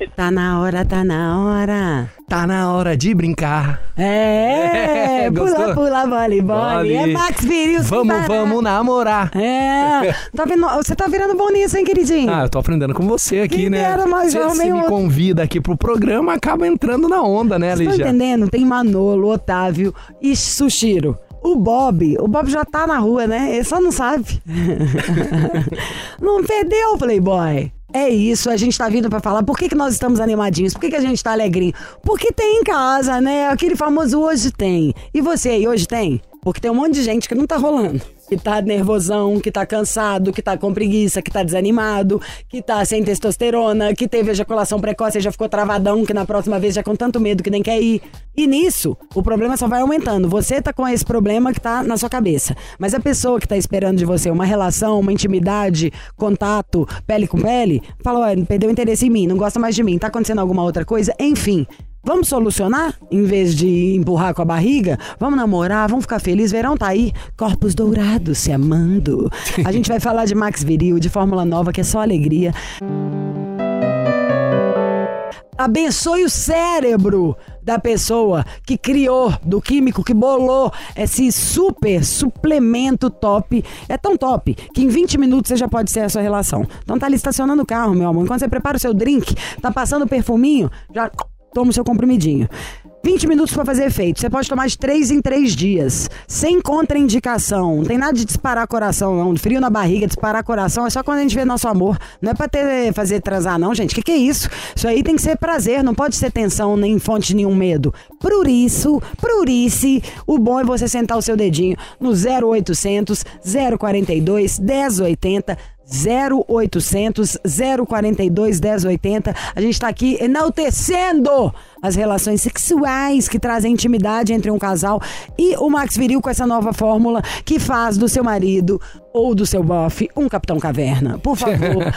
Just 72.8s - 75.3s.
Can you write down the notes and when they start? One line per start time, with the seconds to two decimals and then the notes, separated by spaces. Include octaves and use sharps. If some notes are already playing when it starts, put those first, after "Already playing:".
Already playing: G3
72.88 D3
73.12 G3
73.35 G3
73.59 B3 E5
73.82 C3 D#5
74.05 B3 D5
74.29 C3 C#5
74.52 G3 B4
74.75 G3 A4